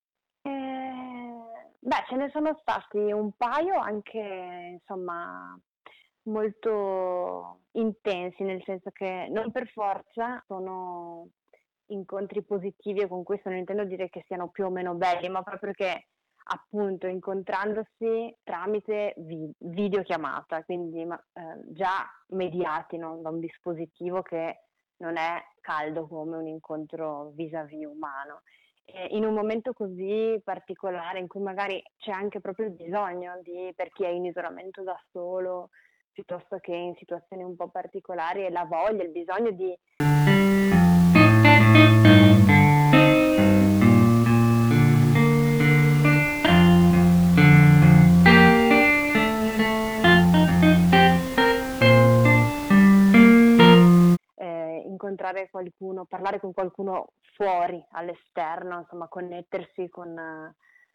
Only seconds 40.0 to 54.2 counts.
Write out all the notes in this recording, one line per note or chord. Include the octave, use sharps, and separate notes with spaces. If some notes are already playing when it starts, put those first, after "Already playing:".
Already playing: D3
G3
F2
A2 D#4
D4
A2
D#4
G2 D#4
D3
C4 D#4
G2
A#2
A#2
D3
A#3
D3
D4
D#4
F2 F4
F2
D3
F2
A#3 G4
D4
A3
A3
F2 F4
D#4
F2
D#4
C4 G4
C4 A#4
A#2 C5
D4
G3
A#3
F3 A#4